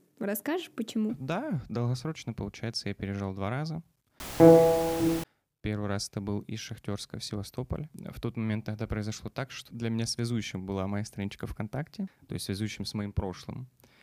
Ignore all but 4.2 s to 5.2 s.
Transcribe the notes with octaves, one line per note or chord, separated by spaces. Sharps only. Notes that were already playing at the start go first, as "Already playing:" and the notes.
E3